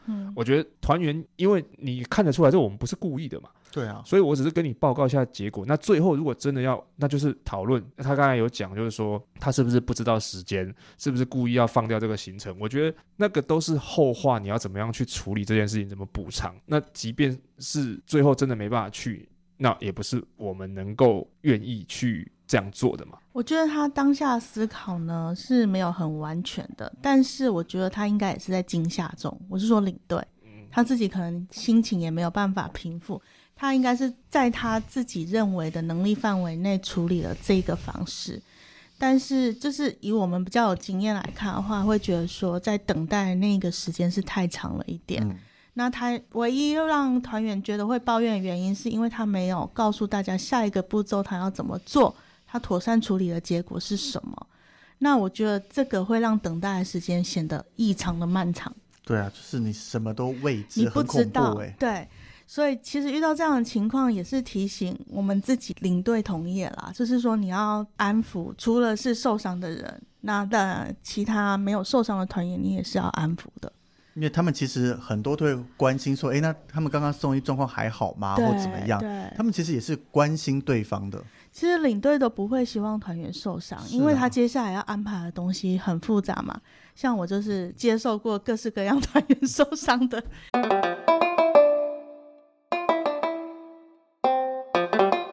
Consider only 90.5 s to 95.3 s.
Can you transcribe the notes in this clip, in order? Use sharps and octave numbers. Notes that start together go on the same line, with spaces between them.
B3
A3
G3
F3
E4
F4
E4
D4
F4
E4
D4
E4
C4
F3
A3
G3
F4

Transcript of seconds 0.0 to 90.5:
嗯，我觉得团员，因为你看得出来，这我们不是故意的嘛。对啊，所以我只是跟你报告一下结果。那最后如果真的要，那就是讨论。他刚才有讲，就是说他是不是不知道时间，是不是故意要放掉这个行程？我觉得那个都是后话，你要怎么样去处理这件事情，怎么补偿？那即便是最后真的没办法去，那也不是我们能够愿意去这样做的嘛。我觉得他当下思考呢是没有很完全的，但是我觉得他应该也是在惊吓中。我是说领队，嗯，他自己可能心情也没有办法平复。他应该是在他自己认为的能力范围内处理了这个方式，但是就是以我们比较有经验来看的话，会觉得说在等待那个时间是太长了一点。嗯、那他唯一让团员觉得会抱怨的原因，是因为他没有告诉大家下一个步骤他要怎么做，他妥善处理的结果是什么。那我觉得这个会让等待的时间显得异常的漫长。对啊，就是你什么都未知，你不知道，欸、对。所以其实遇到这样的情况，也是提醒我们自己领队同业啦，就是说你要安抚，除了是受伤的人，那当然其他没有受伤的团员，你也是要安抚的。因为他们其实很多都会关心说，哎，那他们刚刚送医状况还好吗？或怎么样？对，他们其实也是关心对方的。其实领队都不会希望团员受伤，因为他接下来要安排的东西很复杂嘛。像我就是接受过各式各样团员受伤的，